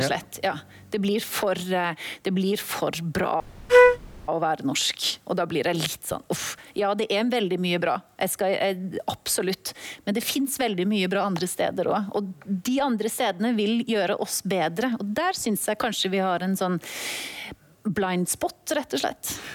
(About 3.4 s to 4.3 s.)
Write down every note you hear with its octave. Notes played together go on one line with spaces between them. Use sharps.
B4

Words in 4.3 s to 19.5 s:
å være norsk. Og da blir jeg litt sånn uff. Ja, det er veldig mye bra. Jeg skal, jeg, absolutt. Men det fins veldig mye bra andre steder òg. Og de andre stedene vil gjøre oss bedre. Og der syns jeg kanskje vi har en sånn blind spot, rett og slett.